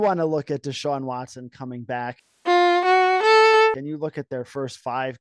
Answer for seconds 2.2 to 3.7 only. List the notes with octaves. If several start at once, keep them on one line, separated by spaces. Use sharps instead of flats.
F4
F#4
A4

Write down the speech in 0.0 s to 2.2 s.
want to look at Deshaun Watson coming back